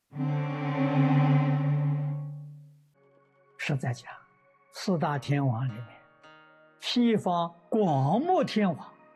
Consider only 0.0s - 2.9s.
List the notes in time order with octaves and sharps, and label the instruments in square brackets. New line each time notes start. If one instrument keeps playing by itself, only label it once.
[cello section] D3 C4 C#4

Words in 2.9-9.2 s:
实在讲，四大天王里面，西方广目天王